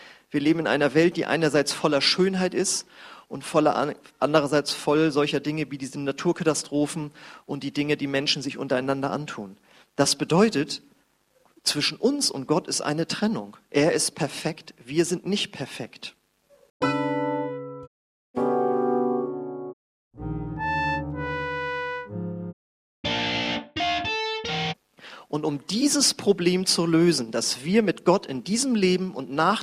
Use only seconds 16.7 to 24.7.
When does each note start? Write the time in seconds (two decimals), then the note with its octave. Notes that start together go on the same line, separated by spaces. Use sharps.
16.82 C#3 D4 B4 B5 E6
18.37 B2 D3 B3 C#4 G4
20.16 A#1 D#3
20.59 D#2 D3 A5
21.15 B4
22.06 G#2 F3
23.05 A#3 D4
23.77 D#4 F5
24.05 A4
24.45 E3 A#4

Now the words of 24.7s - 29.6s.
Und um dieses Problem zu lösen, dass wir mit Gott in diesem Leben und nach